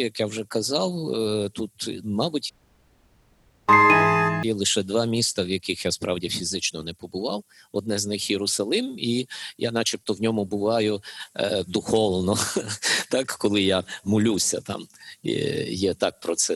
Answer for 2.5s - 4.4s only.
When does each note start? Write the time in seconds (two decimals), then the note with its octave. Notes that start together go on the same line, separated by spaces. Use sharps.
3.69 G#2 D#4 G#4 D#5 G#5 A5 C6 C7
3.90 E3 D#7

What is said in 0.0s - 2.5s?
як я вже казав, е, тут, мабуть,